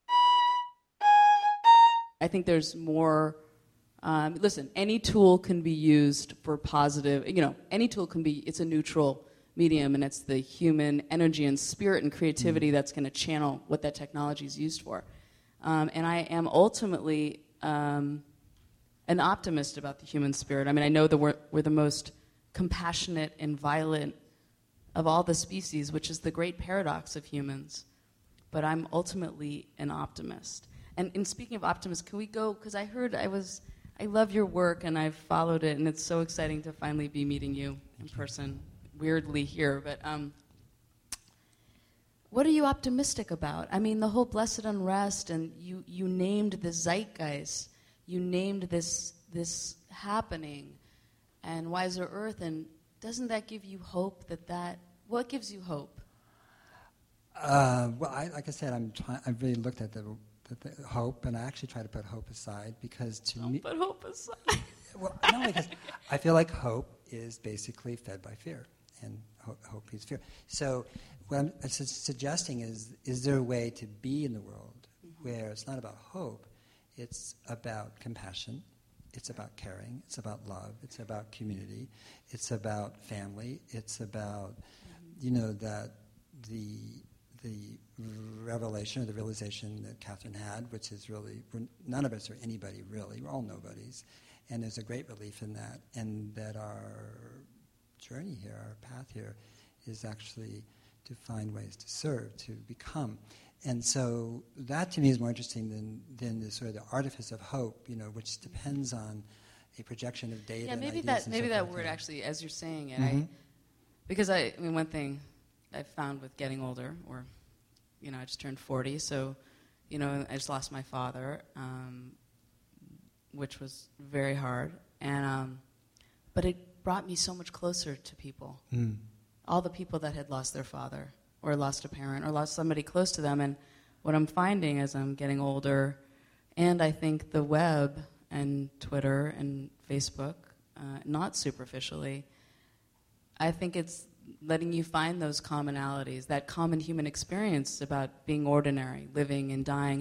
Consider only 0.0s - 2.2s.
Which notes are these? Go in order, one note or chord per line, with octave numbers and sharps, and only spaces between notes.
B5
G#5
A#5